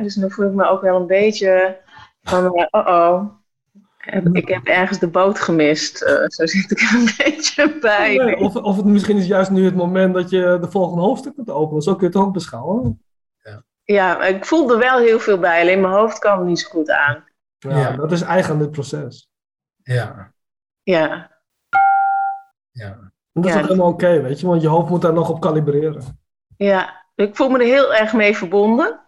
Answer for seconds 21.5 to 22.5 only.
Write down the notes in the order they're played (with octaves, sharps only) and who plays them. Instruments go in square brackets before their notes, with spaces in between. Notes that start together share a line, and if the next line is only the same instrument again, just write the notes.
[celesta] G5 F6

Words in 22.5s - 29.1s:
Ja. En dat is Ja. ook helemaal oké, weet je, want je hoofd moet daar nog op kalibreren. Ja, ik voel me er heel erg mee verbonden.